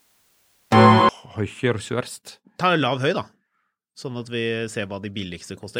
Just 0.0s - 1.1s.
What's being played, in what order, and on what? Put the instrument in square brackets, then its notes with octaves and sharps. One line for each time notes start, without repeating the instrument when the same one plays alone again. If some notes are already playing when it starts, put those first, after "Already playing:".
[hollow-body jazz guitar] A2 [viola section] F#3 B4 C6